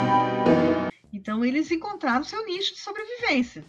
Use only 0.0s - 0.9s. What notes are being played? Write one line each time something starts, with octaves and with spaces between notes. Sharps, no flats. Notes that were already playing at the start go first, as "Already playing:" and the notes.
Already playing: B2 G3 C4 D#4 G5 B5
F#2 E3 B3 D#4